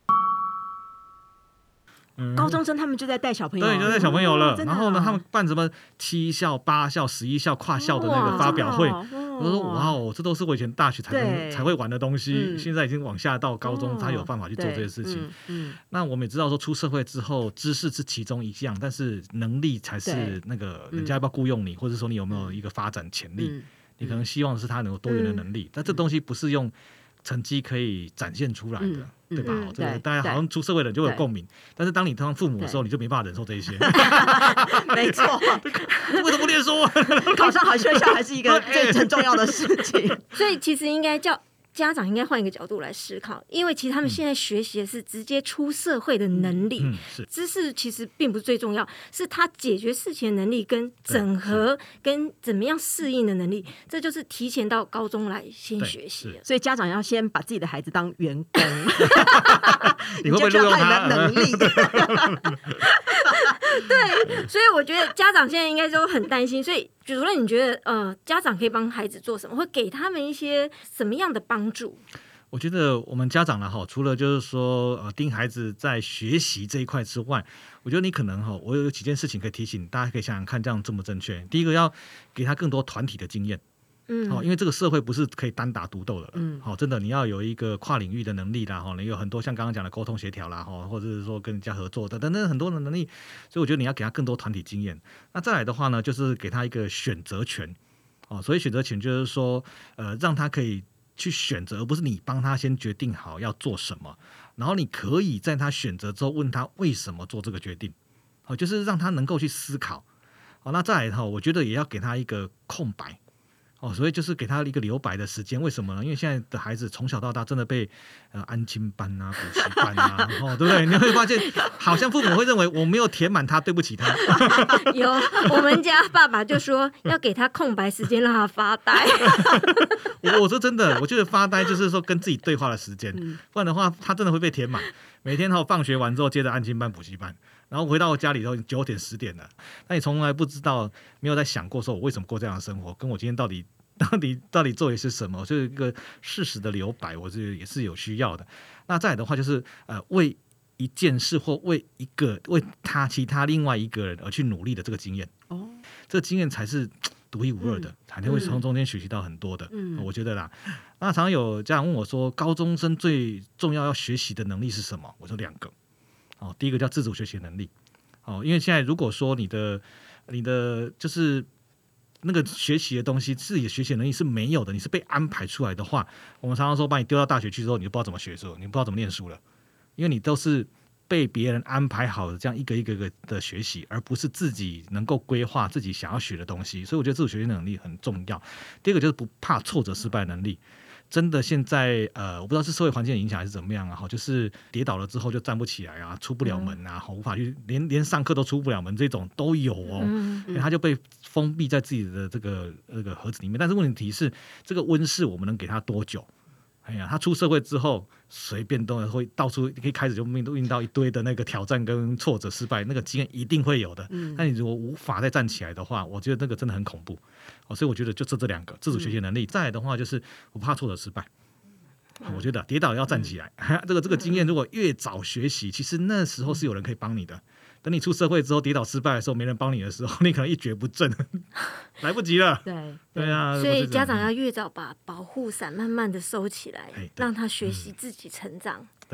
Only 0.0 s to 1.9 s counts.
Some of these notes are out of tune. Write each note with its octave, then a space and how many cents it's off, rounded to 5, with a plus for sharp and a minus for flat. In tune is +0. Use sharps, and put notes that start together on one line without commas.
C#6 +30 E6 +0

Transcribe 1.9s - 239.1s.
嗯高中生他们就在带小朋友，对就带小朋友了，然后呢啊他们办什么七校、八校、十一校跨校的那个发表会。我说哇哦，这都是我以前大学才能才会玩的东西，嗯现在已经往下到高中，他有办法去做这些事情。对嗯那我们也知道说，出社会之后，知识是其中一项，但是能力才是那个人家要不要雇佣你，或者说你有没有一个发展潜力。嗯你可能希望是他能有多元的能力，但这东西不是用成绩可以展现出来的，对吧？这个对大家好像出社会的人就会有共鸣，但是当你当父母的时候，你就没办法忍受这一些。嗯没错，为什么不念书？考上好学校还是一个最很重要的事情。所以其实应该叫家长应该换一个角度来思考，因为其实他们现在学习的是直接出社会的能力。嗯，是知识其实并不是最重要，是他解决事情的能力、跟整合、跟怎么样适应的能力，这就是提前到高中来先学习。所以家长要先把自己的孩子当员工，你会不会就知道录用他？的能力。对所以我觉得家长现在应该都很担心。所以主任，你觉得呃，家长可以帮孩子做什么？会给他们一些什么样的帮助？我觉得我们家长呢，哈，除了就是说呃盯孩子在学习这一块之外，我觉得你可能哈，我有几件事情可以提醒大家，可以想想看，这样正不正确？第一个要给他更多团体的经验。嗯，好，因为这个社会不是可以单打独斗的了。嗯好，真的你要有一个跨领域的能力啦，哈，你有很多像刚刚讲的沟通协调啦，哈，或者是说跟人家合作的等等很多的能力，所以我觉得你要给他更多团体经验。那再来的话呢，就是给他一个选择权。哦，所以选择权就是说，呃，让他可以去选择，而不是你帮他先决定好要做什么，然后你可以在他选择之后问他为什么做这个决定。好，就是让他能够去思考。好，那再来哈，我觉得也要给他一个空白。哦，所以就是给他一个留白的时间，为什么呢？因为现在的孩子从小到大真的被呃安亲班啊、 补习班啊，哦，对不对？你会发现，好像父母会认为我没有填满他，对不起他。有我们家爸爸就说要给他空白时间，让他发呆。我我说真的，我觉得发呆就是说跟自己对话的时间，不然的话他真的会被填满。每天哈放学完之后，接着安亲班、补习班，然后回到家里头九点十点了，那你从来不知道，没有在想过说我为什么过这样的生活，跟我今天到底。到底到底做的是什么？就是一个事实的留白，我是也是有需要的。那再来的话，就是呃，为一件事或为一个为他其他另外一个人而去努力的这个经验。哦，这个经验才是独一无二的，才能会从中间学习到很多的。嗯我觉得啦。那常常有家长问我说，高中生最重要要学习的能力是什么？我说两个。哦，第一个叫自主学习能力。哦，因为现在如果说你的你的就是那个学习的东西，自己的学习能力是没有的，你是被安排出来的话，我们常常说把你丢到大学去之后，你就不知道怎么学的时候，你不知道怎么念书了，因为你都是被别人安排好的这样一个一个个的学习，而不是自己能够规划自己想要学的东西。所以我觉得自主学习能力很重要。第二个就是不怕挫折失败能力。真的现在呃，我不知道是社会环境的影响还是怎么样啊，哈，就是跌倒了之后就站不起来啊，出不了门啊，哈无法去连连上课都出不了门，这种都有哦。嗯嗯他就被封闭在自己的这个那个盒子里面。但是问题是，这个温室我们能给他多久？哎呀，他出社会之后，随便都会到处一开始就面遇到一堆的那个挑战跟挫折、失败，那个经验一定会有的。嗯那你如果无法再站起来的话，我觉得那个真的很恐怖。哦，所以我觉得就这这两个自主学习能力，再来的话就是不怕挫折失败。我觉得跌倒要站起来，这个这个经验如果越早学习，其实那时候是有人可以帮你的。等你出社会之后跌倒失败的时候，没人帮你的时候， 你可能一蹶不振，来不及了。对对啊，所以家长要越早把保护伞慢慢的收起来让他学习自己成长。